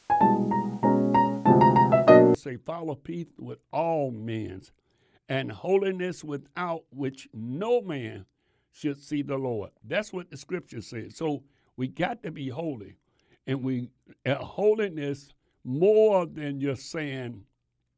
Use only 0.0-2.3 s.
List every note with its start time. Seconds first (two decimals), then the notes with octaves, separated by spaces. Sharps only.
0.10 G#5
0.21 C2 B2 G#3 A5
0.51 A#5
0.83 B2 G#3 C#4 A#5
1.14 A#5
1.45 D2 C3 F3 G#3 A5
1.61 A#5
1.76 A#5
1.92 E5
2.07 B2 F#3 A#3 D4 D#5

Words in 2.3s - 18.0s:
say, "Follow peace with all men, and holiness without which no man should see the Lord." That's what the Scripture says. So we got to be holy and we holiness more than just saying